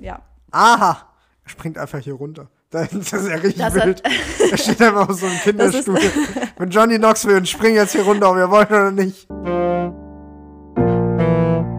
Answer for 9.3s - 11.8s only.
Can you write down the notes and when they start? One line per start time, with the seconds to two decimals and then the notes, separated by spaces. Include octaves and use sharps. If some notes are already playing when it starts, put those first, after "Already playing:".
Already playing: D2 D3 G3 D4
9.44 F3
10.76 A#1 A#2 F3 A#3 F4
11.19 E3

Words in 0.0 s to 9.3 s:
Ja. Aha! Er springt einfach hier runter. Da ist das ja richtig Das wild. er steht einfach auf so einem Kinderstuhl. Wenn Johnny Knoxville und spring jetzt hier runter, ob wir wollen oder nicht.